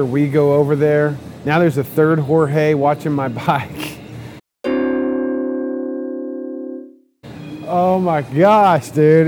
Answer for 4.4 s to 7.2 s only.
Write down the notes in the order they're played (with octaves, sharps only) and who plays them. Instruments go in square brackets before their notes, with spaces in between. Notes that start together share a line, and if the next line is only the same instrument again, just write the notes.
[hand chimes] C4 D4 E4 F#4 C5 C#5